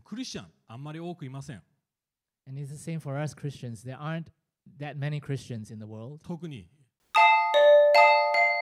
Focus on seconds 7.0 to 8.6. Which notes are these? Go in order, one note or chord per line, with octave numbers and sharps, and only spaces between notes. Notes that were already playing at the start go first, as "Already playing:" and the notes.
F5 A5 D#6
D5
F5 A5 D#6
F5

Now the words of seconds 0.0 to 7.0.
クリスチャンあんまり多くいません。And it's the same for us Christians. There aren't that many Christians in the world, 特に